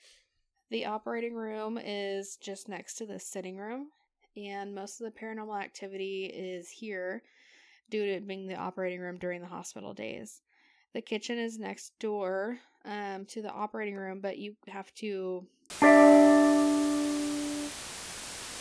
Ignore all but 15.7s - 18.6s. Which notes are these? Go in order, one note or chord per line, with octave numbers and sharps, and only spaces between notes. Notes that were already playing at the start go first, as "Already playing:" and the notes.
D4 G4 D5 E5